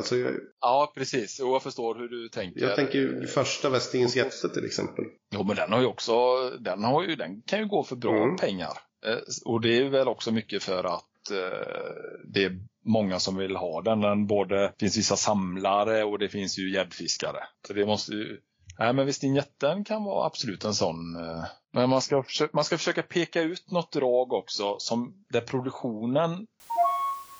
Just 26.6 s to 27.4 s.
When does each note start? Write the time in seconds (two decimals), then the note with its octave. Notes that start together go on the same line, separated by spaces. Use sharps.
26.70 A#5
26.77 F5
26.84 C#6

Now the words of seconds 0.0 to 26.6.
Alltså jag, ja precis. Jo, jag förstår hur du tänker. jag tänker första Westins jätte till exempel. Jo, men den har ju också, den, har ju, den kan ju gå för bra Mm. pengar. Eh, och det är väl också mycket för att eh, det är många som vill ha den. Den både finns vissa samlare och det finns ju gäddfiskare. Så det måste ju, nej men visst jätten kan vara absolut en sån. Eh. Men man ska, försöka, man ska försöka peka ut något drag också som där produktionen